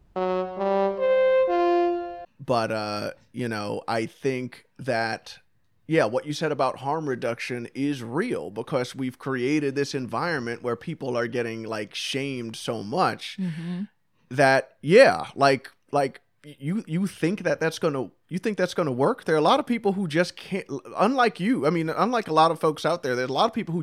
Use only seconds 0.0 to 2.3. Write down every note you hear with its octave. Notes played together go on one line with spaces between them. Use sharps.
F#3
G3
C5
F4